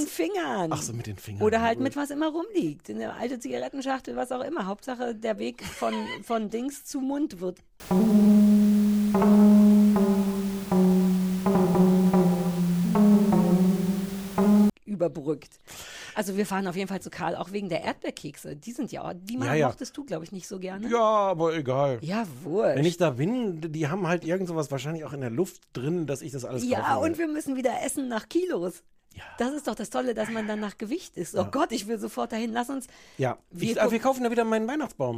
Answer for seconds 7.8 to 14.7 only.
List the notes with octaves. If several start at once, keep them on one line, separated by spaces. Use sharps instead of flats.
F#3
A3
G#3
G3
G#3
G3
F#3
G3
F#3
F3
F#3
F#3
F3
A3
G#3
G3
F3
F#3
G3
G3
G#3